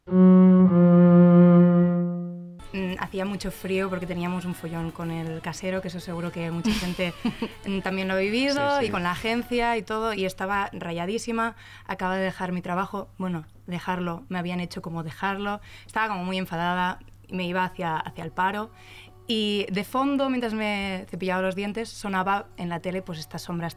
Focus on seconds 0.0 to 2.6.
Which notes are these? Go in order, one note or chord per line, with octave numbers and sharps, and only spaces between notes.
F#3
F3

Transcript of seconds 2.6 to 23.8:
hacía mucho frío porque teníamos un follón con el casero, que eso seguro que mucha gente mm, también lo ha vivido, Sí, sí. y con la agencia y todo, y estaba rayadísima, acaba de dejar mi trabajo, bueno, dejarlo, me habían hecho como dejarlo, estaba como muy enfadada, y me iba hacia, hacia el paro, y de fondo, mientras me cepillaba los dientes, sonaba en la tele pues estas sombras